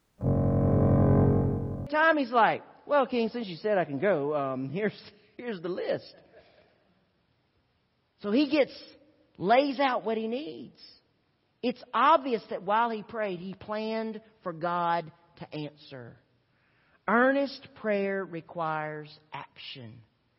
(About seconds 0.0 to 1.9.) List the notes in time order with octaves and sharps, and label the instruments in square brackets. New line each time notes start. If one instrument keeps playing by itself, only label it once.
[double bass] F#1 G#2